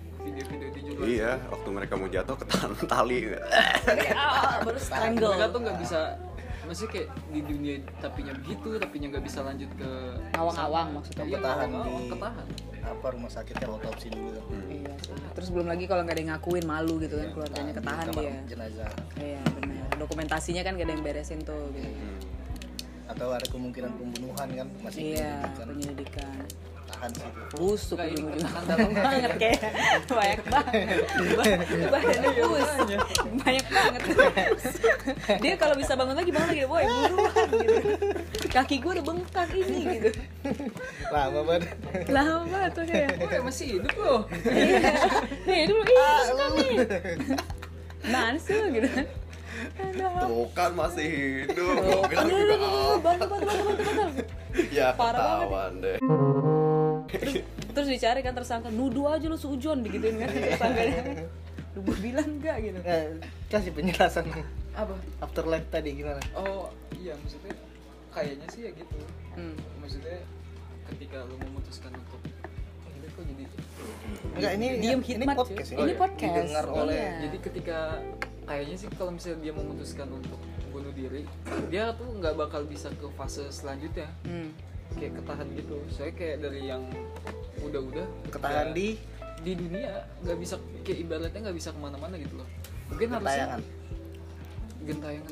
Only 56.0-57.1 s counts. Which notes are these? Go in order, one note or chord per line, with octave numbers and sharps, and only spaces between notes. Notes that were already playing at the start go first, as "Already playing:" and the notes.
Already playing: C4
D#3
C#3
C#3
D#3